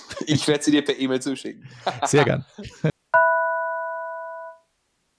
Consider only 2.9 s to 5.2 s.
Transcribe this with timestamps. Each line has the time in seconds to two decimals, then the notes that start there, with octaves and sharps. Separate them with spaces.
3.14 E5 B5 F#6